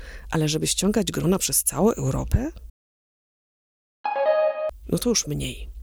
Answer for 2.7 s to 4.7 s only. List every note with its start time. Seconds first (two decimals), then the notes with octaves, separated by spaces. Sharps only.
4.05 G#5
4.16 C#5
4.26 D#5